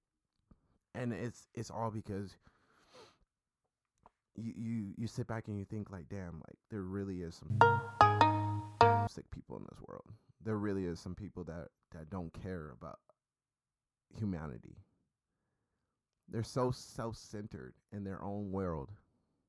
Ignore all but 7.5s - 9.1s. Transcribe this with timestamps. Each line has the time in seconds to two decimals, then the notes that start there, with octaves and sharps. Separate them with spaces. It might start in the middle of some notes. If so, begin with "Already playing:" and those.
Already playing: G#2 C3
7.61 A#4
8.01 G#2 G#4
8.21 D#4
8.81 G#2 A#3